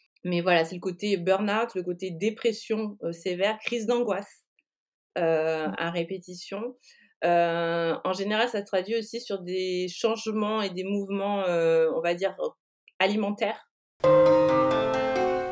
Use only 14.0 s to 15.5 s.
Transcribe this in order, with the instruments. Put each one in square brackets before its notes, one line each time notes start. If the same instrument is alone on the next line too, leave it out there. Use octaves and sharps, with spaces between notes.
[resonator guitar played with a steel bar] D#3 [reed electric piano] C5
[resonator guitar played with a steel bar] D#4
C3
A3
C4
F#4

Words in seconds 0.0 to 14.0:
Mais voilà, c'est le côté burn-out, le côté dépression sévère, crise d'angoisse mmh. à répétition. en général, ça se traduit aussi sur des changements et des mouvements, on va dire, alimentaires